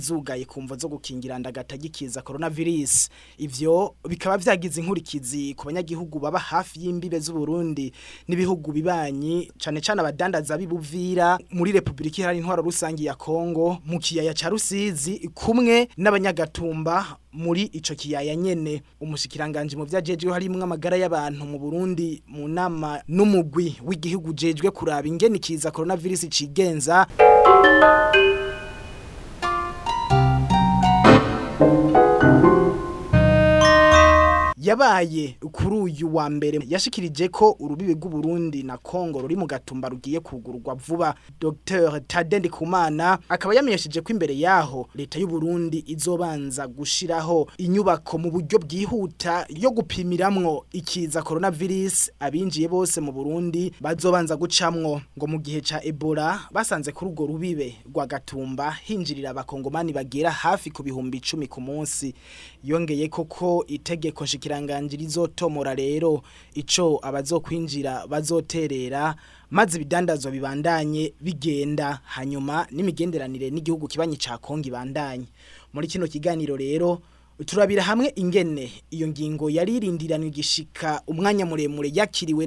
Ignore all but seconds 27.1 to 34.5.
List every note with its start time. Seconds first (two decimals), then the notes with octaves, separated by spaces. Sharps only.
27.19 A4 B4 C#5 D5 F#5 G#5
27.45 F#4 G4 F#5 C6 C#6 E6
27.63 D#4 C#5 A6 G7
27.81 D#5 A5 D#6 F#6
28.13 G4 G6 D#7 F#7
29.42 F4 C6 D6
29.86 A#5 B5
30.10 C2 C3 G4 F5
30.50 B1 C3 F#3 G5 A#5
30.83 F#5 A#5 B5
31.04 A2 D3 C4
31.60 D3 D#3 C5
31.95 F4 G#4 B4 F#5
32.21 C2 D3 D#4 F#6
32.42 F3 F#4 G4 C6
33.13 D2 B2 D#3 F#3 D#4
33.61 C6 D6 A#6
33.92 D#2 F5 C#6 D#6 G6 B6 E7